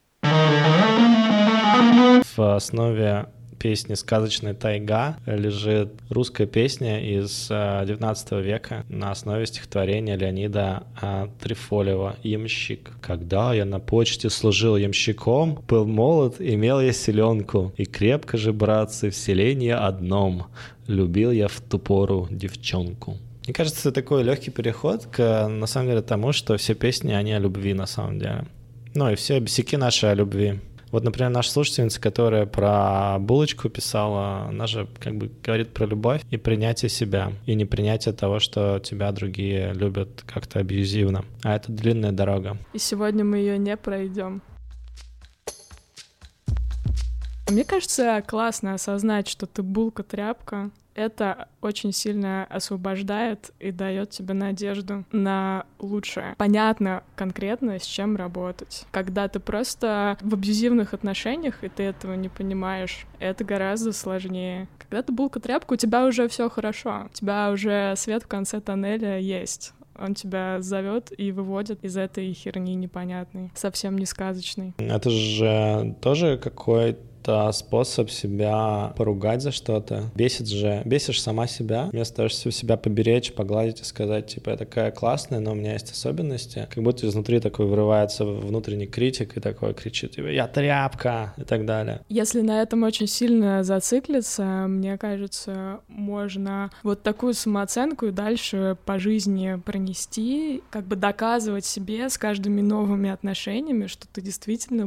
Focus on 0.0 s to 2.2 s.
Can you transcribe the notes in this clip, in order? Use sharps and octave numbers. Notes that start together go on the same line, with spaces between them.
D3
D#3
D3
D#3
A3
A#3
A3
G#3
A3
G#3
B3
A#3
A#3
B3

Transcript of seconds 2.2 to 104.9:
в основе песни «Сказочная тайга» лежит русская песня из 19 э, века на основе стихотворения Леонида э, Трифолева «Ямщик». «Когда я на почте служил ямщиком, был молод, имел я селенку, и крепко же, братцы, в селении одном любил я в ту пору девчонку. Мне кажется, это такой легкий переход к, на самом деле, тому, что все песни, они о любви на самом деле. Ну и все бесяки наши о любви. Вот, например, наша слушательница, которая про булочку писала, она же как бы говорит про любовь и принятие себя, и не принятие того, что тебя другие любят как-то абьюзивно. А это длинная дорога. И сегодня мы ее не пройдем. Мне кажется, классно осознать, что ты булка-тряпка. Это очень сильно освобождает и дает тебе надежду на лучшее. Понятно конкретно, с чем работать. Когда ты просто в абьюзивных отношениях, и ты этого не понимаешь, это гораздо сложнее. Когда ты булка-тряпка, у тебя уже все хорошо. У тебя уже свет в конце тоннеля есть он тебя зовет и выводит из этой херни непонятной, совсем не сказочной. Это же тоже какой-то это способ себя поругать за что-то. Бесит же, бесишь сама себя, вместо того, чтобы себя поберечь, погладить и сказать, типа, я такая классная, но у меня есть особенности. Как будто изнутри такой вырывается внутренний критик и такой кричит, типа, я тряпка и так далее. Если на этом очень сильно зациклиться, мне кажется, можно вот такую самооценку и дальше по жизни пронести, как бы доказывать себе с каждыми новыми отношениями, что ты действительно